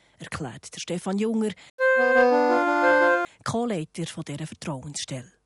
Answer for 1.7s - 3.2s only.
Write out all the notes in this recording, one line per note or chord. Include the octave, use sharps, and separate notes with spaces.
C5
B3
B3
D4
F4
D4
C5
F4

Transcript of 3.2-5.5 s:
Co-Leiter dieser Vertrauensstelle.